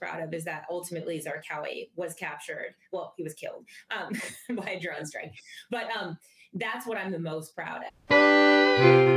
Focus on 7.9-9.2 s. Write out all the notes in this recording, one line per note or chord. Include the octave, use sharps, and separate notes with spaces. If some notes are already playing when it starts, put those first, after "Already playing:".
D4 G4 B4
C3 F4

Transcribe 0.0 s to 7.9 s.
proud of is that ultimately Zarqawi was captured. Well, he was killed um, by a drone strike, but um, that's what I'm the most proud